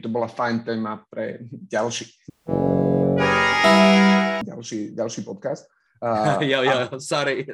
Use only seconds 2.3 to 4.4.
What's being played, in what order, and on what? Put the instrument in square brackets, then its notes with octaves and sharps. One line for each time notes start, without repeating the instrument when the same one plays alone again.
[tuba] F#1 [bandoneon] E3
[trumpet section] D#4 G#4 A#4 [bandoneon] G4 B4 G#5
[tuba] G3 [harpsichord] E4 [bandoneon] B4 F#5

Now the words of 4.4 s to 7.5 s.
ďalší, ďalší podcast. Uh, jo, jo, sorry,